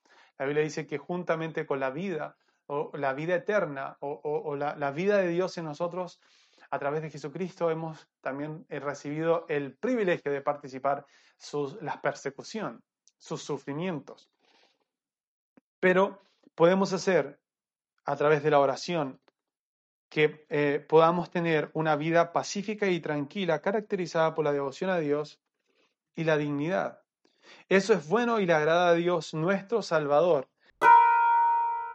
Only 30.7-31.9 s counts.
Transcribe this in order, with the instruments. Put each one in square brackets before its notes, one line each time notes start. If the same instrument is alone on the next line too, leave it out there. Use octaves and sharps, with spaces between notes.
[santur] A#4 B4 E5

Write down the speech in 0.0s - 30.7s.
La Biblia dice que juntamente con la vida o la vida eterna o, la, vida de Dios en nosotros, a través de Jesucristo hemos también eh, recibido el privilegio de participar sus, la persecución, sus sufrimientos. Pero podemos hacer a través de la oración que eh, podamos tener una vida pacífica y tranquila, caracterizada por la devoción a Dios y la dignidad. Eso es bueno y le agrada a Dios nuestro Salvador,